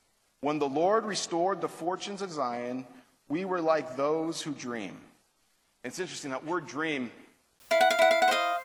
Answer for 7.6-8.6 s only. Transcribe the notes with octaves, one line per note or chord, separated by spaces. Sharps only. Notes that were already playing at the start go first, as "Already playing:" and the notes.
E4 F5
F#5
F5
E4 F#5
F5
F#5
C5 D#5 F5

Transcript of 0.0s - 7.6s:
When the Lord restored the fortunes of Zion, we were like those who dream. It's interesting that word dream